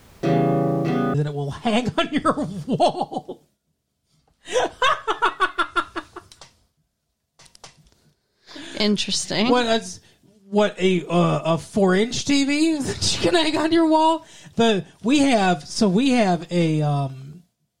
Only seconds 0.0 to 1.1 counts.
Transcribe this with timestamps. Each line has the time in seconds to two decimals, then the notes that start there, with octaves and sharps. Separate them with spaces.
0.23 C#3 E3 G3 B3
0.85 C#3 E3 G3 B3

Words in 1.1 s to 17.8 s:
that it will hang on your wall. Interesting. What what a uh, a four inch TV that you can hang on your wall? The we have so we have a um